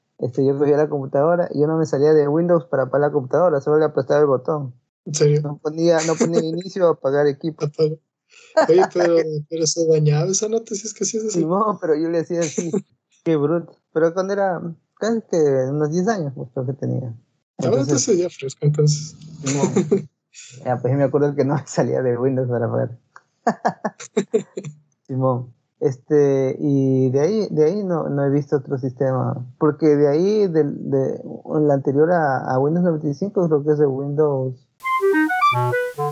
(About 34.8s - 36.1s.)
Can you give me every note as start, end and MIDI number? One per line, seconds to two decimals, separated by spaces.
34.85 34.96 84
35.02 35.12 67
35.13 35.24 63
35.29 35.39 78
35.41 35.52 86
35.53 35.69 47
35.72 35.89 71
35.97 36.09 50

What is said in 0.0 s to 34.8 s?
este, yo cogía la computadora y yo no me salía de Windows para apagar la computadora, solo le apretaba el botón. ¿En serio? No ponía, no ponía inicio a apagar equipo. Oye, pero, pero se dañaba esa nota, si es que sí es así. No, pero yo le decía así, qué bruto. Pero cuando era casi que unos 10 años, pues creo que tenía. Ahora entonces ya fresco, entonces. Ya, pues me acuerdo que no salía de Windows para poder. Simón. Este, y de ahí, de ahí no, no he visto otro sistema. Porque de ahí, de, de la anterior a, Windows 95, creo que es de Windows